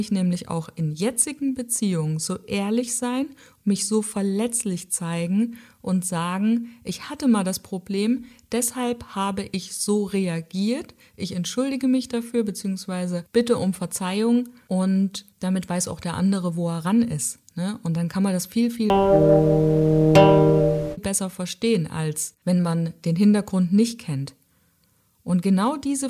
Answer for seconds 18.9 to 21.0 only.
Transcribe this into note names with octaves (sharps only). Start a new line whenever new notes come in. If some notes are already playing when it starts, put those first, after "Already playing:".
Already playing: G3
D#3
G3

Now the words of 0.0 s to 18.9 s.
ich nämlich auch in jetzigen Beziehungen so ehrlich sein, mich so verletzlich zeigen und sagen, ich hatte mal das Problem, deshalb habe ich so reagiert, ich entschuldige mich dafür, beziehungsweise bitte um Verzeihung und damit weiß auch der andere, wo er ran ist. Ne? Und dann kann man das viel, viel